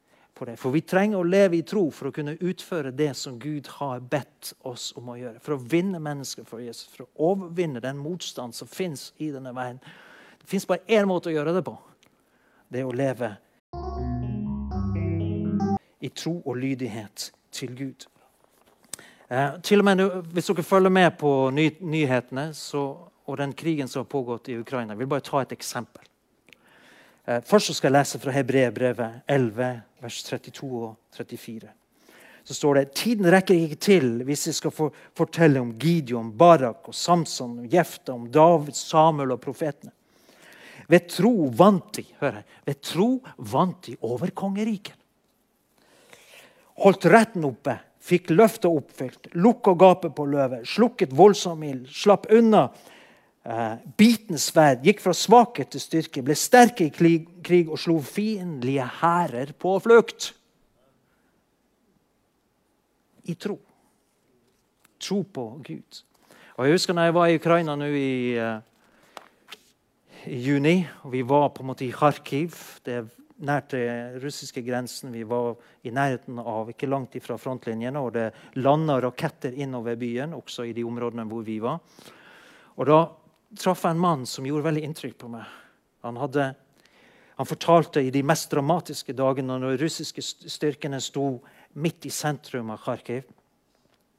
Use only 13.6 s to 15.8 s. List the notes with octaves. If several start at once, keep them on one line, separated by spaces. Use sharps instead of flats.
C#2 F4
F#4
B2 F4
G#3
C#2
G2 F#4
E3
G#3
G2
G4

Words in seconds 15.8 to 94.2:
i tro og lydighet til Gud. Eh, til og med Hvis dere følger med på ny nyhetene så, og den krigen som har pågått i Ukraina Jeg vil bare ta et eksempel. Eh, først skal jeg lese fra Hebreerbrevet 11, vers 32 og 34 så står det tiden rekker ikke til hvis jeg skal for, fortelle om Gideon, Barak og Samson, og Jefta, om David, Samuel og profetene. Ved tro vant de hør her, ved tro vant de over kongeriket. Holdt retten oppe, fikk løftet oppfylt, lukka gapet på løvet, slukket voldsom ild, slapp unna eh, bitende sverd, gikk fra svakhet til styrke, ble sterke i krig, krig og slo fiendtlige hærer på flukt i tro. Tro på Gud. Og Jeg husker når jeg var i Ukraina nå i, uh, i juni. og Vi var på en måte i Kharkiv. Det er nær til russiske grensen. Vi var i nærheten av, ikke langt ifra frontlinjene. Og det landa raketter innover byen, også i de områdene hvor vi var. Og Da traff jeg en mann som gjorde veldig inntrykk på meg. Han, hadde, han fortalte i de mest dramatiske dagene når de russiske styrkene sto midt i sentrum av Kharkiv.